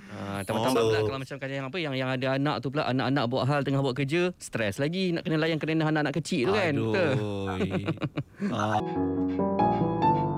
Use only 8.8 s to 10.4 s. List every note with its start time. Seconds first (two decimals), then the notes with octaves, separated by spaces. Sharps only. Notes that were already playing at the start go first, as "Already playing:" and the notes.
Already playing: E3 F#3 G#5
8.95 F#2
9.17 F#2
9.39 G3
9.59 A#1 G#5
9.81 E3
10.02 G1 A5